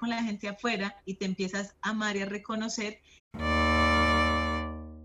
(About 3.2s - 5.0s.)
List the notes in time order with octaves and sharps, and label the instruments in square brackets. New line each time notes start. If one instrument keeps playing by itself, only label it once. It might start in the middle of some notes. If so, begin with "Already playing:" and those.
[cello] D#2 D5